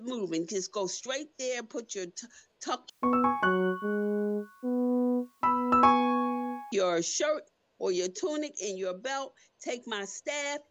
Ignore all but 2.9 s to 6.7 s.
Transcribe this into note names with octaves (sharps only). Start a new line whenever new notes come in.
B3 C#6
E6
G#5 C#6
F#3 C#6 F#6
G#3
B3
B3 B5 E6
E6
G#5 C#6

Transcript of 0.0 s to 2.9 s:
moving, just go straight there, put your t- tuck